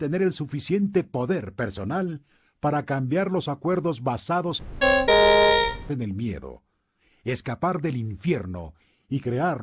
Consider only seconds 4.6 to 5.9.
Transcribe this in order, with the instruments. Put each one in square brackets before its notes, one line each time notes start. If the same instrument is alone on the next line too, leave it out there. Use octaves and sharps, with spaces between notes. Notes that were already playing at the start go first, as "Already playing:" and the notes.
[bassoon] C4 [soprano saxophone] C#5
[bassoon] G#3 [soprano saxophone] A#4